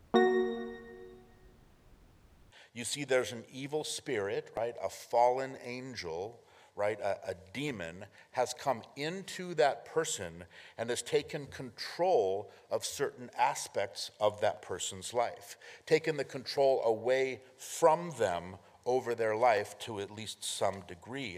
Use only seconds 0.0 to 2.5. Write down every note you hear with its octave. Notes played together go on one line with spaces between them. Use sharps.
A#3 F#4 A#6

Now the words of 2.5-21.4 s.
you see there's an evil spirit, right? A fallen angel right, a, a, demon, has come into that person and has taken control of certain aspects of that person's life, taken the control away from them over their life to at least some degree.